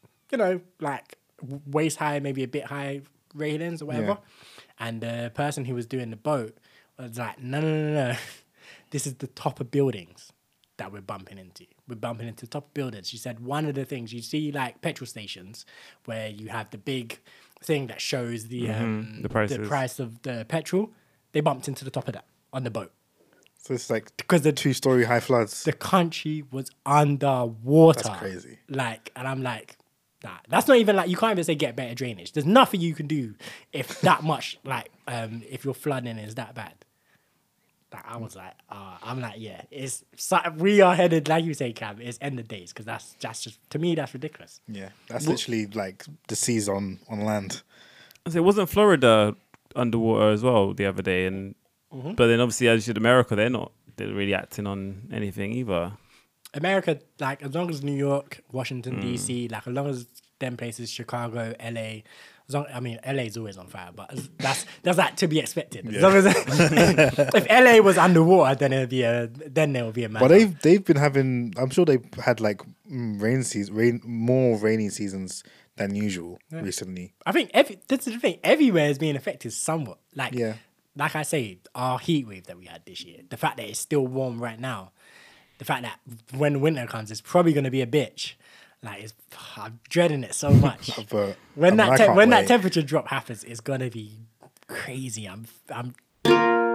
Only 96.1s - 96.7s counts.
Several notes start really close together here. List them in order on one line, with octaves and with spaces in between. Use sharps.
A#3 F4 A#4